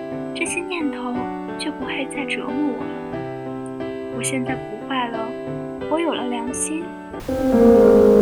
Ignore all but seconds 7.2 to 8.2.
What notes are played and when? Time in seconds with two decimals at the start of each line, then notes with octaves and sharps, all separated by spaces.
7.28 C4
7.52 A#3
7.76 G#3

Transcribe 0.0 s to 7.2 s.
这些念头就不会再折磨我了。我现在不坏了，我有了良心，